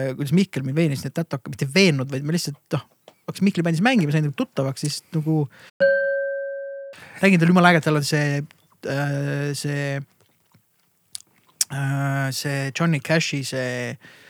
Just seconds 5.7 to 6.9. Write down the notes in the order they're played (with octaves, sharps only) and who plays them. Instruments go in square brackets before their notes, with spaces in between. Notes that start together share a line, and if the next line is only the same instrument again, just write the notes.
[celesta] C#5 G6